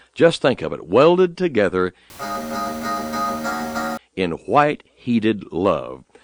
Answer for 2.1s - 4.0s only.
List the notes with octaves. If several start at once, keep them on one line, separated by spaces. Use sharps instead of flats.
C#3 G#3 D#4
D#2
C#3 G#3 D#4
D#2
C#3 G#3 D#4
D#2
C#3 G#3 D#4
D#2
D#3 F#3 A#3 C#4
D#2
D#3 F#3 A#3 C#4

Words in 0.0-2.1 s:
Just think of it, welded together